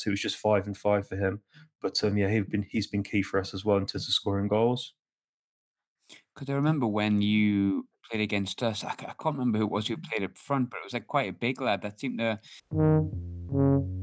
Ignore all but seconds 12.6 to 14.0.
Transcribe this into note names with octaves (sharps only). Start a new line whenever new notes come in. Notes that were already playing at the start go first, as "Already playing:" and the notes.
F#2 D#3
F2
F#2 C#3